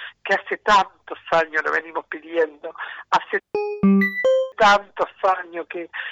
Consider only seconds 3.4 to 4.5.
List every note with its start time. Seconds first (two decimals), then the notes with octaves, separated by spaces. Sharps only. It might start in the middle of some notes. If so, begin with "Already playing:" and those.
3.55 G#4
3.83 G3
4.01 B6
4.25 C5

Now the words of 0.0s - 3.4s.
que hace tantos años lo venimos pidiendo, hace